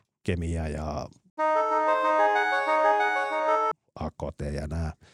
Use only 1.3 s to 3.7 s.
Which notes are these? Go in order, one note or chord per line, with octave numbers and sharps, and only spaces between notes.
D#4
A4
D#4
C5
D#4
G#4
F#5
C#5
D#4
G#4
F#5
C#5
D#4
A4